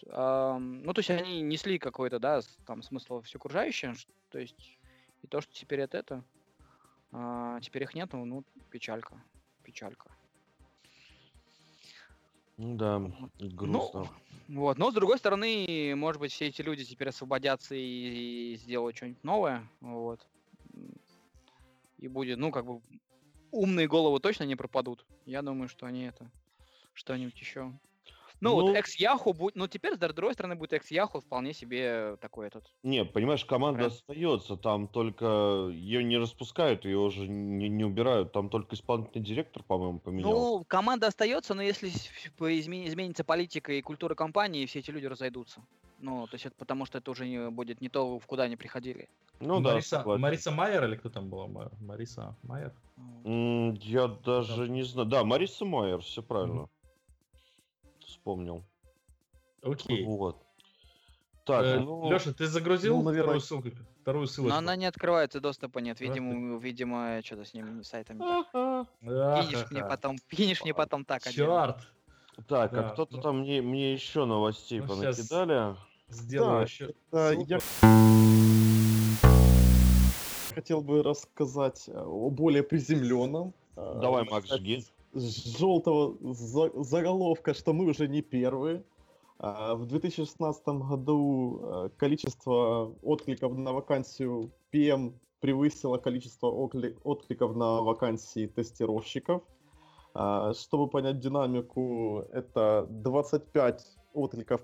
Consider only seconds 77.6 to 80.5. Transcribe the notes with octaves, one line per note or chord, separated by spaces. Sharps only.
A2
B1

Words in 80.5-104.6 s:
хотел бы рассказать о более приземленном. Давай, Макс, жги. С желтого заголовка, что мы уже не первые. А, в 2016 году а, количество откликов на вакансию PM превысило количество откликов на вакансии тестировщиков. А, чтобы понять динамику, это 25 откликов